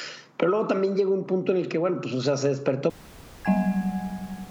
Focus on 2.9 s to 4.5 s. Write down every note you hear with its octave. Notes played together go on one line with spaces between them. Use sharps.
F#3 G3 F#5 G#5 G#6